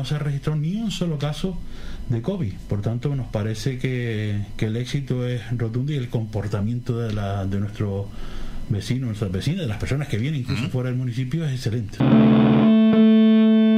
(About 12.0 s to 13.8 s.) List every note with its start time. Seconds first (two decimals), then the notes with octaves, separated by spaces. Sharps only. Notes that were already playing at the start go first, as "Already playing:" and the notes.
Already playing: D2 C3
12.12 A3
12.93 A3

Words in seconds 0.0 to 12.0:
se ha registrado ni un solo caso de COVID. Por tanto, nos parece que, que el éxito es rotundo y el comportamiento de, la, de nuestro vecinos, nuestras vecinas, de las personas que vienen incluso fuera del municipio es excelente, o